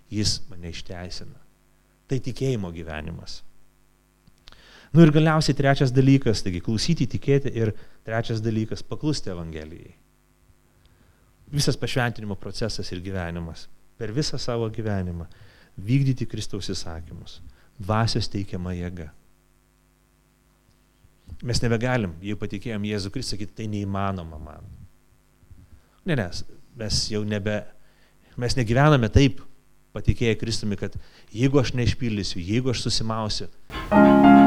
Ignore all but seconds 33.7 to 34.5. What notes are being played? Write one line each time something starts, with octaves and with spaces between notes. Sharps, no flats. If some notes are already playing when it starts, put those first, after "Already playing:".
C#3 F3 G#3 D#5
C#3 F3 G#3 F5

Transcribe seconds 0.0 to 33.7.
Jis mane išteisina. Tai tikėjimo gyvenimas. Nu ir galiausiai trečias dalykas, taigi klausyti, tikėti ir trečias dalykas- paklusti Evangelijai. Visas pašventinimo procesas ir gyvenimas. Per visą savo gyvenimą vykdyti Kristaus įsakymus. Dvasios teikiama jėga. Mes nebegalim, jei patikėjom Jėzų Kristų, sakyti, tai neįmanoma man. Ne, nes mes jau nebe, mes negyvename taip, patikėję Kristumi, kad jeigu aš neišpildysiu, jeigu aš susimausiu,